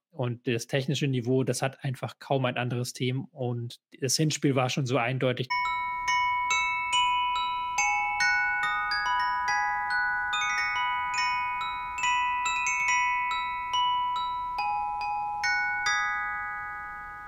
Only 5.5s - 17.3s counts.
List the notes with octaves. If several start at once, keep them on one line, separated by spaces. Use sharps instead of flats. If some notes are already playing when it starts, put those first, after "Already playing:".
Already playing: B5 A#6 C#7
E6
B5 A#6 C#7
E6 C#7 E7
B5 D#7 F#7
E6
G#5 C#7 E7
F#6 A#6 C#7
D#6 A#6
G#6
B5
A#6
G#5 G#6 B6
F#6
D#6 D#7
C#7
B6
A#6 C#7
B5
D#7
B5 A#6 C#7
E6
E7
B5 B6 D#7
E6 E7
D#7
C#7 E7
C#7
B5 B6 D#7
E6
B5
E6
G#5
G#5
F#6 A#6 C#7
D#6 G#6 B6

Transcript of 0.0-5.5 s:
Und das technische Niveau, das hat einfach kaum ein anderes Team. Und das Hinspiel war schon so eindeutig,